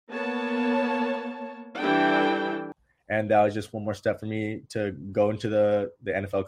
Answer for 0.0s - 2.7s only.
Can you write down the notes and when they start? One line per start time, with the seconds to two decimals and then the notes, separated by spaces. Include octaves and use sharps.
0.12 A#3 B3 C#5 A5
1.80 E3 G3 D4 E4 A4 G5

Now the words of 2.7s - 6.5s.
and that was just one more step for me to go into the the NFL